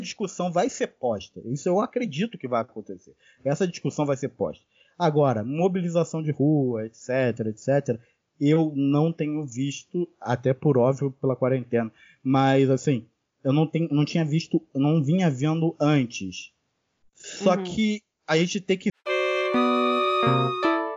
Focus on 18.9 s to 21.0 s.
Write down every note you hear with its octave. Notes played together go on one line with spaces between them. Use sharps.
F#4 C5 D5
B3 D#6
C3 A#3
E4 A4 D5